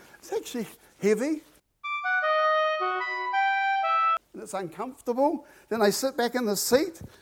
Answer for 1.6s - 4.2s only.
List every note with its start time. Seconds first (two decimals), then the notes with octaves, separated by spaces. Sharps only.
1.84 D6
2.04 F#5
2.23 D#5
2.81 F#4
3.00 B5
3.33 G5
3.83 E5